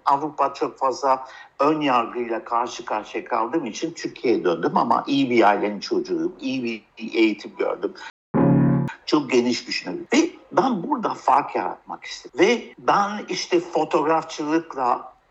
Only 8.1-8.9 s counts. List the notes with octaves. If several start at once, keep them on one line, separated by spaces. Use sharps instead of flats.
D#2 C#3 F3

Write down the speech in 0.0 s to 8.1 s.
Avrupa çok fazla ön yargıyla karşı karşıya kaldığım için Türkiye'ye döndüm ama iyi bir ailenin çocuğuyum, iyi bir eğitim gördüm.